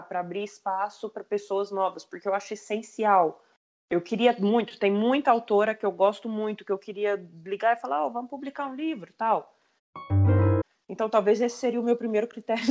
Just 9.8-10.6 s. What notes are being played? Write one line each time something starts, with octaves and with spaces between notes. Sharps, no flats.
C#6
G2
B3 D#4 A#4 C5
E4 G#4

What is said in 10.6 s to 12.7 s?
Então, talvez esse seria o meu primeiro critério